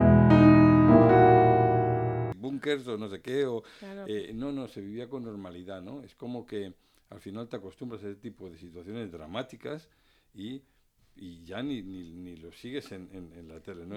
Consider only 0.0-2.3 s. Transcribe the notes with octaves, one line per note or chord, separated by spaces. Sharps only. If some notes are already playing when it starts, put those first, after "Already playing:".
Already playing: E2 B2 G#3 E4
D#4
A#2 G3 A#3 E4
F#4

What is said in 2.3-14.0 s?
búnkers o no sé qué, o... Claro. eh, no, no, se vivía con normalidad, ¿no? Es como que al final te acostumbras a ese tipo de situaciones dramáticas y, y ya ni, ni, ni lo sigues en, en, en la tele, ¿no?